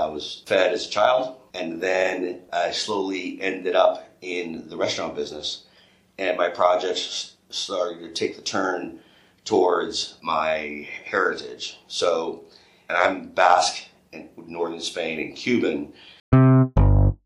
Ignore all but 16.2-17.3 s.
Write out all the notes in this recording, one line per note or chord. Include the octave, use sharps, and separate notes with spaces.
C3
G1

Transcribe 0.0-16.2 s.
I was fed as a child. And then I slowly ended up in the restaurant business. And my projects started to take the turn towards my heritage. So, and I'm Basque and northern Spain and Cuban.